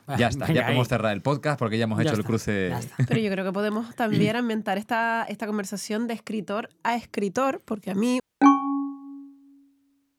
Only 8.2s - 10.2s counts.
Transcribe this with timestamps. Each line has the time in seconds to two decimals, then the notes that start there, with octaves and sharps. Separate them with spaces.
8.41 C#4 G#5 C#6